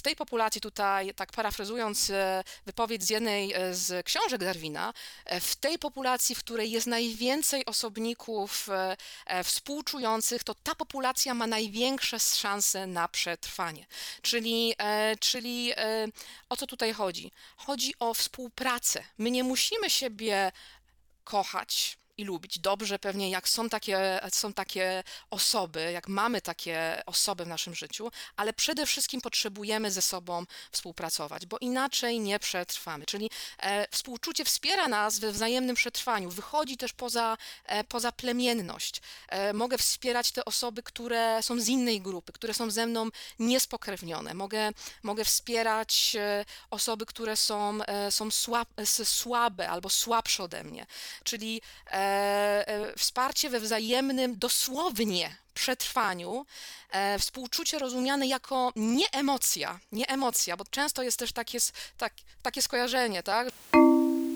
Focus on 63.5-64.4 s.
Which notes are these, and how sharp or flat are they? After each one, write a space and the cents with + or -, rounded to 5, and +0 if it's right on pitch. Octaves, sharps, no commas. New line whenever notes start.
C4 +30 E4 +0 D#5 -45